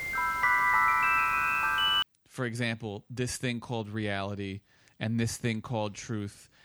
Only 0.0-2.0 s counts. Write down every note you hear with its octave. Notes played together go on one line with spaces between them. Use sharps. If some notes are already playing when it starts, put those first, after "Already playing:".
Already playing: C7
B5 E6 G6
B5 D6 F#6 B6
B6
A5 C6 E6 A#6
D7
C6 E6 G6 E7
D#7
E7
C#6 F#6 D#7
E7
A5 D6 G6
F#7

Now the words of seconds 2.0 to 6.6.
for example, this thing called reality and this thing called truth